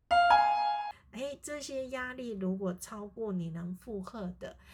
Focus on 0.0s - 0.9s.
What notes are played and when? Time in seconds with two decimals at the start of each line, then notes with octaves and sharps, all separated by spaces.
0.11 F5
0.30 G#5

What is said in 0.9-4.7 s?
哎，这些压力如果超过你能负荷的，